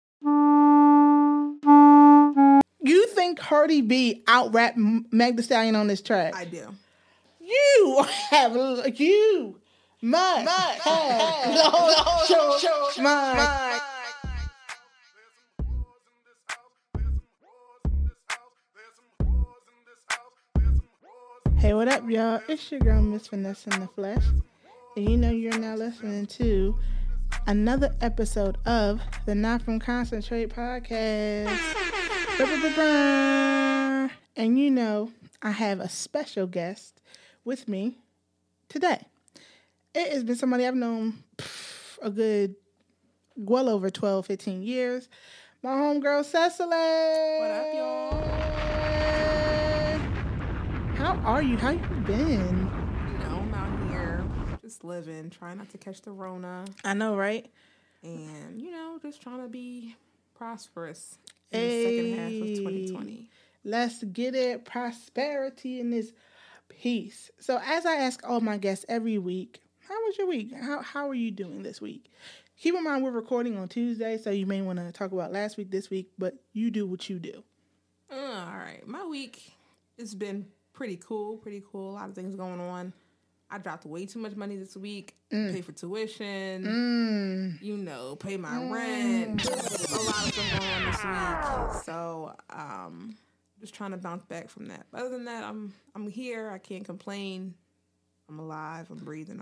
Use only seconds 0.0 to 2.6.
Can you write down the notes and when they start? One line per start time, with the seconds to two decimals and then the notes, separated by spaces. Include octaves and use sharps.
0.24 D4
1.65 D4
2.35 C#4